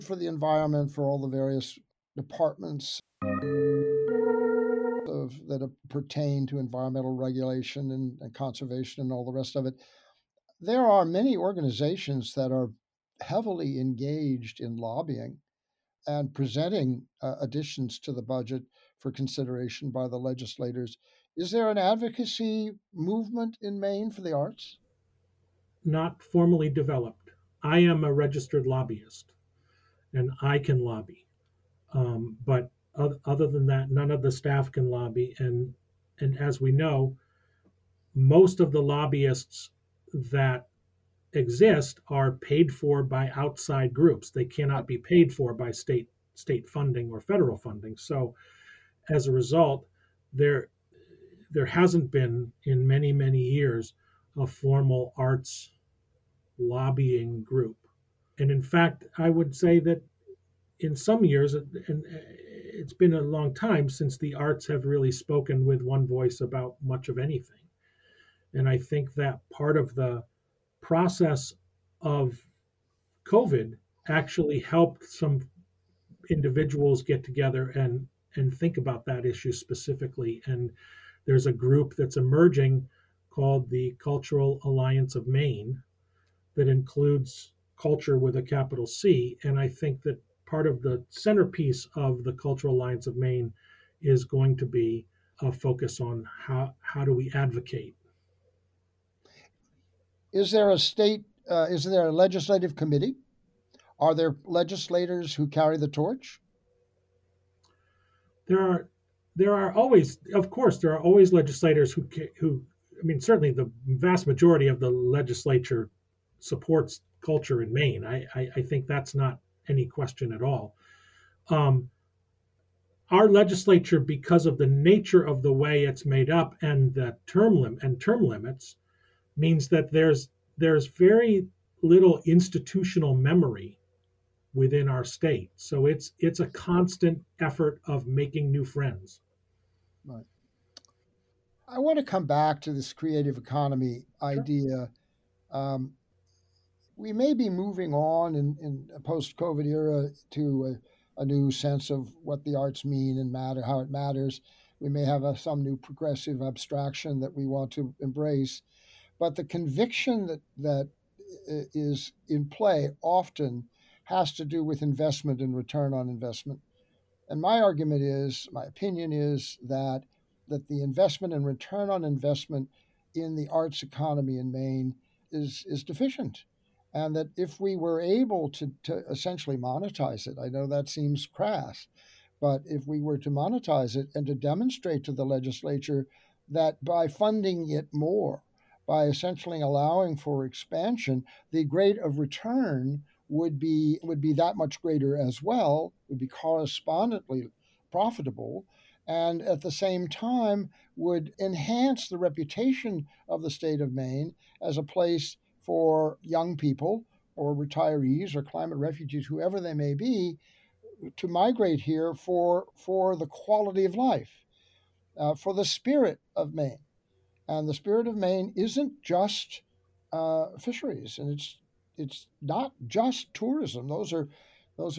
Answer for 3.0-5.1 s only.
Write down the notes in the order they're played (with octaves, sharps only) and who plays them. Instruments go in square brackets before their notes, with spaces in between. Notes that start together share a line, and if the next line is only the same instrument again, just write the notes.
[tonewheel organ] G2 C4 D#5
[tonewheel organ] C#3 [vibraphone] A4
[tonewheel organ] B3 A#4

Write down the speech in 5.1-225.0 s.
of that pertain to environmental regulation and, and conservation and all the rest of it. There are many organizations that are heavily engaged in lobbying and presenting uh, additions to the budget for consideration by the legislators. Is there an advocacy movement in Maine for the arts? Not formally developed. I am a registered lobbyist and I can lobby. Um, but other than that, none of the staff can lobby. And, and as we know, most of the lobbyists that exist are paid for by outside groups. They cannot be paid for by state state funding or federal funding. So as a result, there there hasn't been in many many years a formal arts lobbying group. And in fact, I would say that in some years, and uh, it's been a long time since the arts have really spoken with one voice about much of anything. And I think that part of the process of COVID actually helped some individuals get together and and think about that issue specifically. And there's a group that's emerging called the Cultural Alliance of Maine that includes culture with a capital C. And I think that part of the centerpiece of the Cultural Alliance of Maine is going to be a focus on how, how do we advocate. Is there a state, uh, is there a legislative committee? Are there legislators who carry the torch? there are there are always, of course, there are always legislators who who I mean, certainly the vast majority of the legislature supports culture in Maine. I I, I think that's not any question at all. Um, our legislature, because of the nature of the way it's made up and the term lim- and term limits, means that there's there's very little institutional memory within our state. So it's it's a constant effort of making new friends. Right. I want to come back to this creative economy idea. Um, we may be moving on in, in a post-COVID era to a, a, new sense of what the arts mean and matter, how it matters. We may have a, some new progressive abstraction that we want to embrace, but the conviction that that is in play often has to do with investment and return on investment. And my argument is, my opinion is that that the investment and return on investment in the arts economy in Maine is is deficient. And that if we were able to, to essentially monetize it, I know that seems crass, but if we were to monetize it and to demonstrate to the legislature that by funding it more, by essentially allowing for expansion, the rate of return would be would be that much greater as well, would be correspondently profitable, and at the same time would enhance the reputation of the state of Maine as a place for young people or retirees or climate refugees, whoever they may be, to migrate here for for the quality of life, uh, for the spirit of Maine, and the spirit of Maine isn't just uh, fisheries, and it's it's not just tourism. Those are those